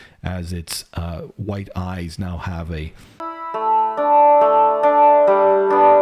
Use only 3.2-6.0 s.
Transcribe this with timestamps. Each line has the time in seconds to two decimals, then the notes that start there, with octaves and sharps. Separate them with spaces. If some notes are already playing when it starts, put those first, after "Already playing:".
Already playing: E4 B5
3.54 A3
3.97 D4
4.41 A3
4.83 D4
5.27 G3
5.70 B3 D4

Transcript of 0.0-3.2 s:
as its uh, white eyes now have a